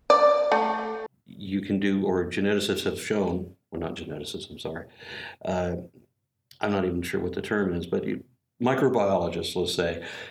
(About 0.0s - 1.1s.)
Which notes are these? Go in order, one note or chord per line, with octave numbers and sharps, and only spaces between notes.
D5
A3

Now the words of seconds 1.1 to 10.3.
you can do, or geneticists have shown, or not geneticists, I'm sorry, uh, I'm not even sure what the term is, but you, microbiologists, let's say,